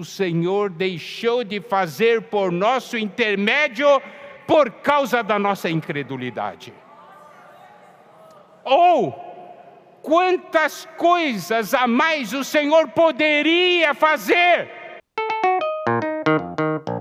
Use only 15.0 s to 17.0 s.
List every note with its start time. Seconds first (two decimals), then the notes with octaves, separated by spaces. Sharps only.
15.18 A4
15.30 A4
15.44 F#4
15.61 D#5
15.87 A#2
16.02 D#4
16.26 D#3
16.39 F2
16.58 D#3
16.87 A#1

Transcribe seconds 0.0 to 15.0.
o Senhor deixou de fazer por nosso intermédio por causa da nossa incredulidade. Ou quantas coisas a mais o Senhor poderia fazer